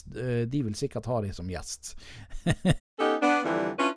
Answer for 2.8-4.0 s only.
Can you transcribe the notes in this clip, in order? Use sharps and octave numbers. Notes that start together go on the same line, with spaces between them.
B3 C#4 D#4 G4 A4
B3 D4
F2 D3 E3 G3
C#4 D4 E4 F4 B4 C#5